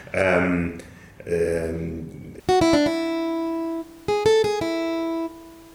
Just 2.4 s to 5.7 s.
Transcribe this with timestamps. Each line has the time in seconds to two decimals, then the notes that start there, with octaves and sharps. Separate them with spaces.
2.49 F#4
2.61 E4
2.73 D4
2.86 E4
4.08 G#4
4.26 A4
4.44 G#4
4.61 E4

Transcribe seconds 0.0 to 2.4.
Ähm, ähm,